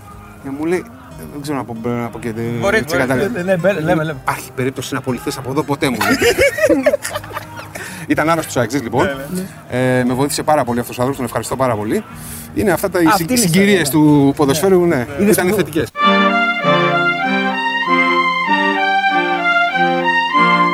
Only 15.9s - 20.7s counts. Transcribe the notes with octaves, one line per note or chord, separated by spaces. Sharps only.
G3 A#3 D4 D5
F5
D3 F3 C4 D5
F5
G3 C4 G5
A#5
F3 C4 C6
G3 D4 A#5
G5
F3 D4
F5
F3 C4 G5
A#5
F3 A#3 D4 C6